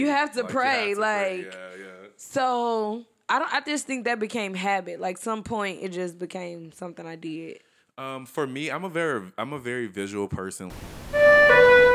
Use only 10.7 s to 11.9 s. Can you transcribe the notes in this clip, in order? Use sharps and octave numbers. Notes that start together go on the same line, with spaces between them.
D5
B4